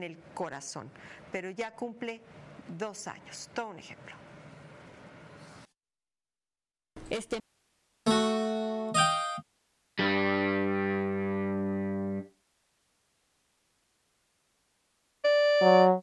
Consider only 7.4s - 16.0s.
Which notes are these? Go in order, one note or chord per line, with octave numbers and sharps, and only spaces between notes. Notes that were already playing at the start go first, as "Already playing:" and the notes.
A3 F#4
D#5 F5 G5
G2 G3
D5
F#3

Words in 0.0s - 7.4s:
el corazón, pero ya cumple dos años, todo un ejemplo. Este